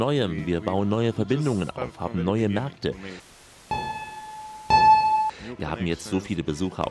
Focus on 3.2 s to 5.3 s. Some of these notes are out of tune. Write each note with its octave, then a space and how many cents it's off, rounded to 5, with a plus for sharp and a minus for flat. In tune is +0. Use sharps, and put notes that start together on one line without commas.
A5 -35
A5 -25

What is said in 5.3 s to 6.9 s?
Wir haben jetzt so viele Besucher